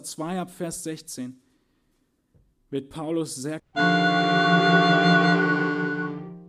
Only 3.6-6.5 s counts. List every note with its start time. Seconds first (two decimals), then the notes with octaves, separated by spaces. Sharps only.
3.77 D3 D#3 F3 G4 F5 C#6 F#6